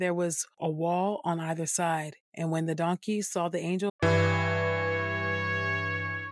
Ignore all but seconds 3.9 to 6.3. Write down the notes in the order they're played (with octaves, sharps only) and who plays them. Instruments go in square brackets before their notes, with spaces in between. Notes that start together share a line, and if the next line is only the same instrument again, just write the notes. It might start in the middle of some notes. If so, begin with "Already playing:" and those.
[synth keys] G2 [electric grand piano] E3 [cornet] C#5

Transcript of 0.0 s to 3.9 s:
there was a wall on either side. And when the donkey saw the angel